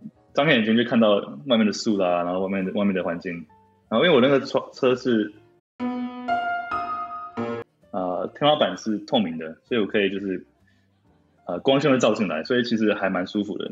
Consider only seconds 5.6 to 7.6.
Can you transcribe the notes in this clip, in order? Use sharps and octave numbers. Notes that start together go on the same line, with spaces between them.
B3
F5
D#6
A#2